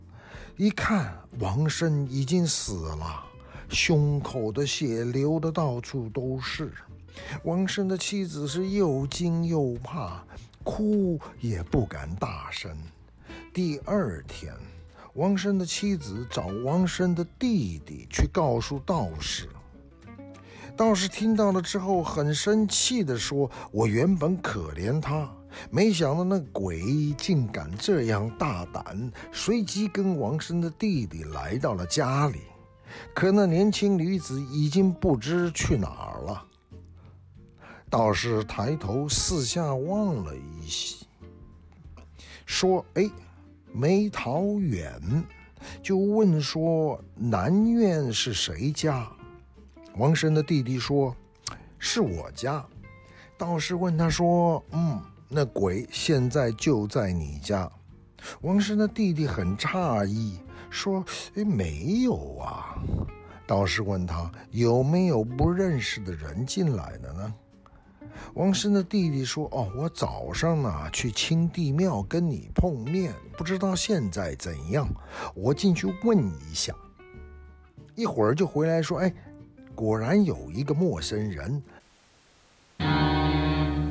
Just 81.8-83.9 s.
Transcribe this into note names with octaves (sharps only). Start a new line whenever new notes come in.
D2 D#3 D#4 F#6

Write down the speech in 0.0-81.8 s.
一看，王生已经死了，胸口的血流的到处都是。王生的妻子是又惊又怕，哭也不敢大声。第二天，王生的妻子找王生的弟弟去告诉道士。道士听到了之后，很生气地说：“我原本可怜他，没想到那鬼竟敢这样大胆。”随即跟王生的弟弟来到了家里，可那年轻女子已经不知去哪儿了。道士抬头四下望了一些，说：“哎，没逃远。”就问说：“南院是谁家？”王生的弟弟说：“是我家。”道士问他说：“嗯，那鬼现在就在你家？”王生的弟弟很诧异，说：“诶，没有啊。”道士问他：“有没有不认识的人进来的呢？”王生的弟弟说：“哦，我早上呢去清帝庙跟你碰面，不知道现在怎样，我进去问一下。一会儿就回来说：‘哎。’”果然有一个陌生人，